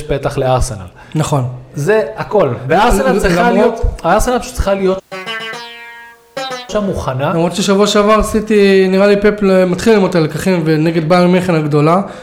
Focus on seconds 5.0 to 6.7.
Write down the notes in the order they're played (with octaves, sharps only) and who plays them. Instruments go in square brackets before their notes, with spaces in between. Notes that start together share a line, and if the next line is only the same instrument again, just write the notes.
[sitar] F#3
A3
A3
A#3
C4
B3